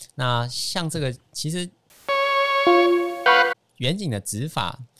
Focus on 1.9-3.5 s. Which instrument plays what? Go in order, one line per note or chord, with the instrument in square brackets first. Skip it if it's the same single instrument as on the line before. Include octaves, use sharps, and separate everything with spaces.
[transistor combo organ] C#5
[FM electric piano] F4
[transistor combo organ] B4 F5 F#5 [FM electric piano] B5 C#6 G6